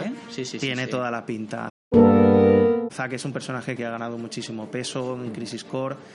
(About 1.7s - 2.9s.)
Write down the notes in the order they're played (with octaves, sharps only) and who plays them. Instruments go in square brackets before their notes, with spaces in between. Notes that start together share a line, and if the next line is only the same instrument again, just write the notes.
[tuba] G2 [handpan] A#3 A4 [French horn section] B3 A#4